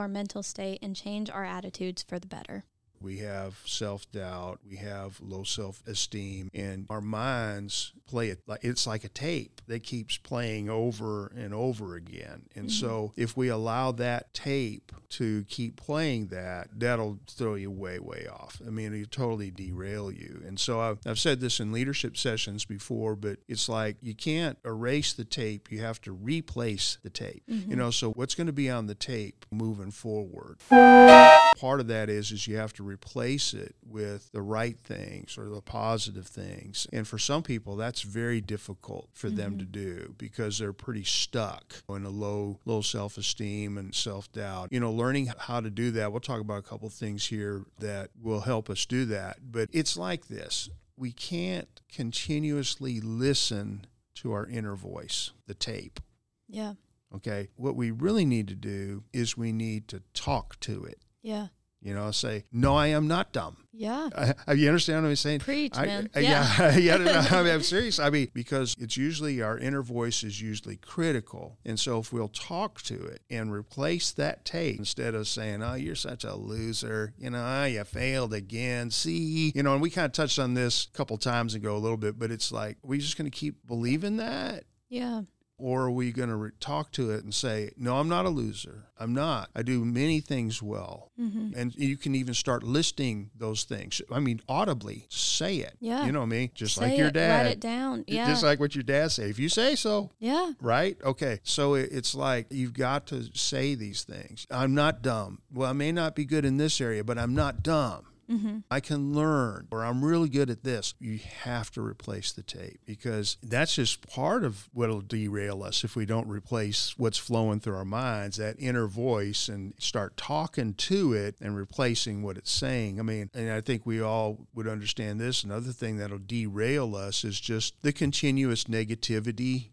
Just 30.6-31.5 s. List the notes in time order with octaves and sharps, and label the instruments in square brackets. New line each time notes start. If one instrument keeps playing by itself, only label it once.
[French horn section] B3 [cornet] G5
[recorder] D#5 [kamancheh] E5 A#5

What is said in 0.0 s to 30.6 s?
our mental state and change our attitudes for the better? We have self doubt, we have low self esteem, and our minds play it like it's like a tape that keeps playing over and over again. And mm-hmm. so if we allow that tape to keep playing that, that'll throw you way, way off. I mean, it totally derail you. And so I've, I've said this in leadership sessions before, but it's like you can't erase the tape, you have to replace the tape. Mm-hmm. You know, so what's going to be on the tape moving forward?